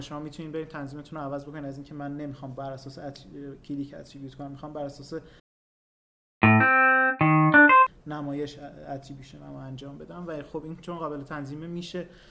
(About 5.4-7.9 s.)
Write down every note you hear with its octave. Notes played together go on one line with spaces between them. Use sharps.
A2
C4
D#3
D4
C5